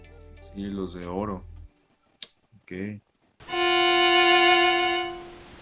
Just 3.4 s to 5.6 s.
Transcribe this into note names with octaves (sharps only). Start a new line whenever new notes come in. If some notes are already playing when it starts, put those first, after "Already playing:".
F4 F#5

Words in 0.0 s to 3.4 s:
Y los de oro. Ok.